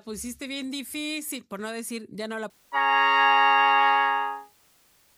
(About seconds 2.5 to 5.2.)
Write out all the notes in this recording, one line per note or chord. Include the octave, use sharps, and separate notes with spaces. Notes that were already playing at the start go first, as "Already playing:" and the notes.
C#4 G#4 A#5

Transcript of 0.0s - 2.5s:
pusiste bien difícil, por no decir, ya no la